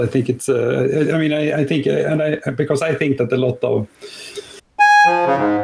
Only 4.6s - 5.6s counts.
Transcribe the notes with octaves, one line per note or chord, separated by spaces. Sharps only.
G#5
F3
C#3
G#2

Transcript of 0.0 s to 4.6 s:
I think it's. Uh, I I mean, I, I think, uh, and I because I think that a lot of